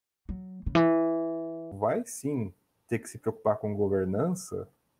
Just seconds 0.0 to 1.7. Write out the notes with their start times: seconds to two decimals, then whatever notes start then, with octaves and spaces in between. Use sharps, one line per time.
0.29 F#3
0.66 C#3
0.75 E3